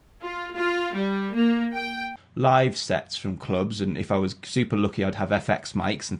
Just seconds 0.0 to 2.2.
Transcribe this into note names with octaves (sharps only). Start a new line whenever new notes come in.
F4
F4
G3
A#3
G5